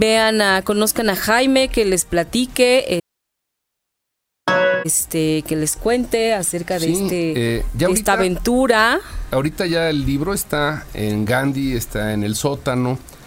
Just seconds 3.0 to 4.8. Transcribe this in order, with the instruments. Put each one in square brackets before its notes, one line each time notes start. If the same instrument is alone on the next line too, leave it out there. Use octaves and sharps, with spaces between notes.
[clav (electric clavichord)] F#3 [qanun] F#4 [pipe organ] B4 C#5 [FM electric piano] G#6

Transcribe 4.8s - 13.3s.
este, que les cuente acerca de Sí, este, eh, ya de esta aventura. Ahorita ya el libro está en Gandhi, está en el sótano,